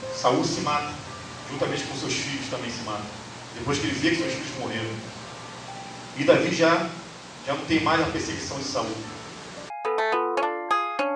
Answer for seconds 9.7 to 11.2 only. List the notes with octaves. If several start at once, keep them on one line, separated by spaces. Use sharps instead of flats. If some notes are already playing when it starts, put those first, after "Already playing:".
Already playing: F5 G#5
B3 A4
A3
B3 F4
C#4
D4 F5
G#4 F5
C#4 D4